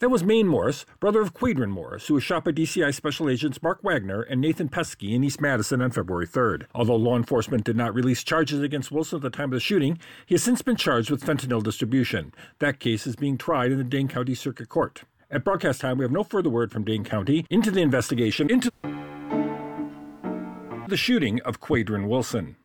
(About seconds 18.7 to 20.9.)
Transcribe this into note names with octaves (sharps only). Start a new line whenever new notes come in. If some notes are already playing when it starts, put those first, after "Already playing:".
D2
D3 A3 D#4 A4
D3
F#3 A#3 D#4 A4
A#2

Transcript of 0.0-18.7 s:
That was Maine Morris, brother of Quadren Morris, who was shot by DCI Special Agents Mark Wagner and Nathan Pesky in East Madison on February 3rd. Although law enforcement did not release charges against Wilson at the time of the shooting, he has since been charged with fentanyl distribution. That case is being tried in the Dane County Circuit Court. At broadcast time, we have no further word from Dane County into the investigation into